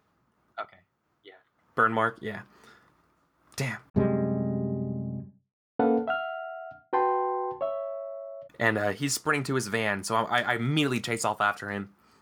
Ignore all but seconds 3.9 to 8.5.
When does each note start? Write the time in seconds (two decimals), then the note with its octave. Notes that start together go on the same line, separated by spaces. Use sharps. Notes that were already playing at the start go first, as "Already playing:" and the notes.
3.96 F#2 C3 G3 G#3
5.79 A#3 C#4 A4 B4 F5 F#5
6.08 E5 F#5 F6
6.93 F#4 B4 G5 A5 C6
7.61 C#5 E5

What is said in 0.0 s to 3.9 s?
Okay. Yeah. Burn mark. Yeah. Damn.